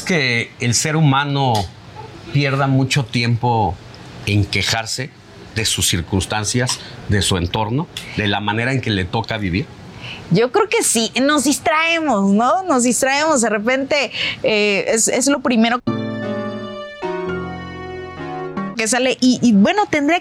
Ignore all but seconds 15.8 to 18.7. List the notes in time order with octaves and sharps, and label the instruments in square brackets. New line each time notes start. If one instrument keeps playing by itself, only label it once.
[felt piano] A2 C3 A3 [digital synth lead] D5
[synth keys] G#3 F#4
[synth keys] F3 D#4 F4 [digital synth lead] F#4 [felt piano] A#5
[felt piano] F1 F6
[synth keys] D#3 C#4 F4
[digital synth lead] G3 [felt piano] C#6 A#6